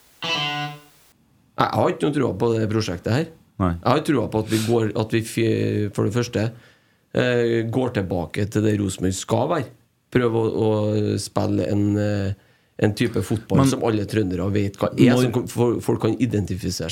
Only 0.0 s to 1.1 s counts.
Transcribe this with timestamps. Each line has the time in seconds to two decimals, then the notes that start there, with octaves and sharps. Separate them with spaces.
0.24 E3
0.29 E4
0.35 D3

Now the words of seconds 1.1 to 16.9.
Jeg har ikke noe trua på det prosjektet her. Nei. Jeg har trua på at vi, går, at vi for det første eh, går tilbake til det Rosenborg skal være. Prøve å, å spille en, eh, en type fotball Men- som alle trøndere vet hva er, Når- som folk kan identifisere